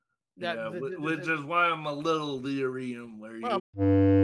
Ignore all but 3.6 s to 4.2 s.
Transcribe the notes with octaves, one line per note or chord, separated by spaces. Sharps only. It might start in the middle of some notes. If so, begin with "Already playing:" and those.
G2